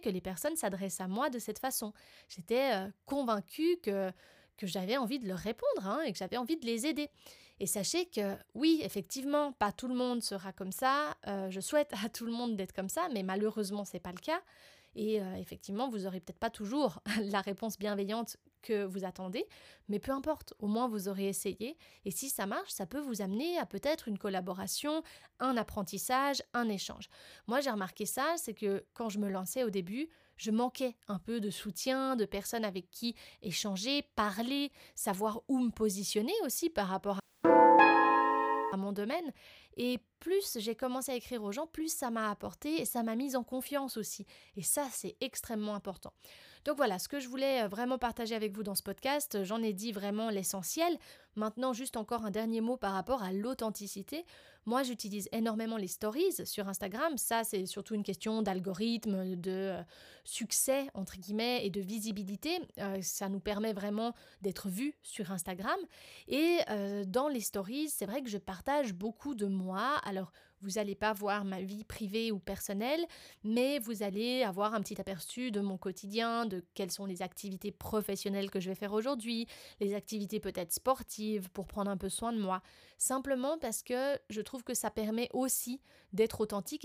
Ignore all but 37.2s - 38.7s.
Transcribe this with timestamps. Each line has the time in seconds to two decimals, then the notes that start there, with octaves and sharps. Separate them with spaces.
37.45 F#3 A3 D4 E4 B4 C5 A5
37.79 C#4 A4 G#5 A#5 C6